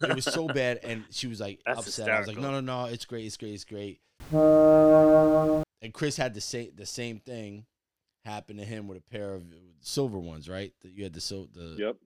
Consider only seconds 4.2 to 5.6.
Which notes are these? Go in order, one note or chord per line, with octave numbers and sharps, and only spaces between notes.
D#3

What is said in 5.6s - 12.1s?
and chris had the same the same thing happen to him with a pair of silver ones right that you had the so the Yep.